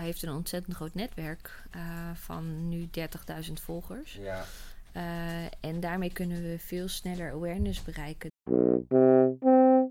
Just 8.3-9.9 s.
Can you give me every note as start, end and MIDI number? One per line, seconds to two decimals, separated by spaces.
8.48 8.75 35
8.92 9.29 48
9.44 9.82 60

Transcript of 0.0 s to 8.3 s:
heeft een ontzettend groot netwerk uh, van nu 30.000 volgers. Ja. Uh, en daarmee kunnen we veel sneller awareness bereiken